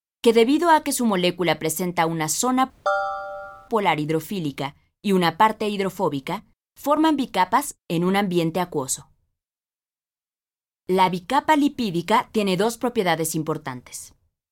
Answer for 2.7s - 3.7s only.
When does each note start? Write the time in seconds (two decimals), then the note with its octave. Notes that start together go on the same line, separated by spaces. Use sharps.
2.86 D5 G5 D6 E6 F6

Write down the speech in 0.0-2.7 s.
que debido a que su molécula presenta una zona